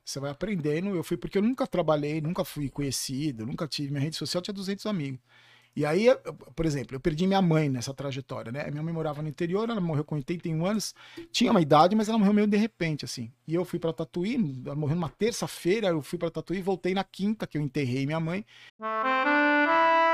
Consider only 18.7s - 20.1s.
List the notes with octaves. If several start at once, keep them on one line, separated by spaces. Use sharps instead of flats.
A3
C4
D4
E4